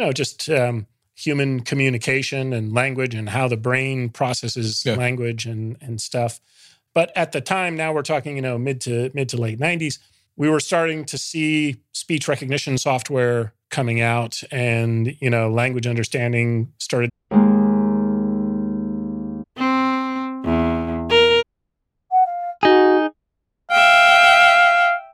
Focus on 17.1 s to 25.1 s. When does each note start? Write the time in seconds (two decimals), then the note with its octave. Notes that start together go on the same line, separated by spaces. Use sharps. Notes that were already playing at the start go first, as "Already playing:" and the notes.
17.31 D#2 G#3 A#3
19.58 C4
20.44 E2
21.10 A#4
22.11 F#5
22.26 F5
22.63 D#4 F#4 G#4
23.72 E5 F5 G5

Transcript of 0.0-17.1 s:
know, just um, human communication and language and how the brain processes Yeah. language and and stuff. But at the time, now we're talking, you know, mid to mid to late '90s we were starting to see speech recognition software coming out and you know language understanding started